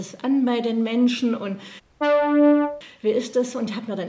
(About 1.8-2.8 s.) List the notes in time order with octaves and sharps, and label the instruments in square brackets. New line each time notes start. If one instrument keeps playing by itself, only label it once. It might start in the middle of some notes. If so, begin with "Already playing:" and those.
[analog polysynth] D4